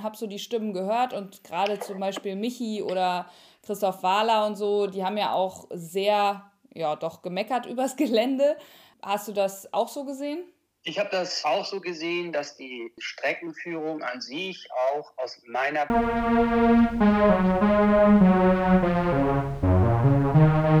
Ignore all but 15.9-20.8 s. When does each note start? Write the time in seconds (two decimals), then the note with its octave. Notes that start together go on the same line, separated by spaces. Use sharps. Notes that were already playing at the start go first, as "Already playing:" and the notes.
Already playing: A#3
17.00 G#3
17.29 F#3
17.61 G#3
18.21 F#3
18.82 F3
19.12 C#3
19.63 F#2
19.83 A#2
20.04 C#3
20.34 D#3
20.64 D#3